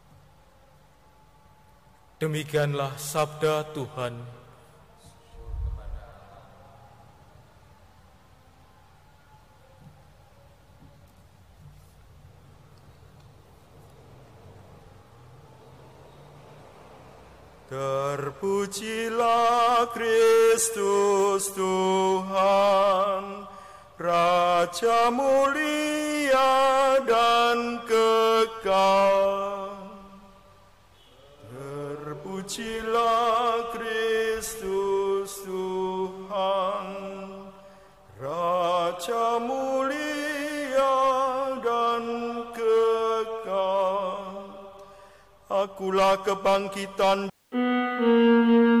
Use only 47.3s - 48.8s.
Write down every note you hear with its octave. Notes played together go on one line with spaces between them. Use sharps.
B3
A#3
A#3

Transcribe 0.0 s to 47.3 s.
Demikianlah sabda Tuhan. Terpujilah Kristus Tuhan, Raja mulia dan kekal. Terpujilah Kristus Tuhan, Raja mulia dan Akulah kebangkitan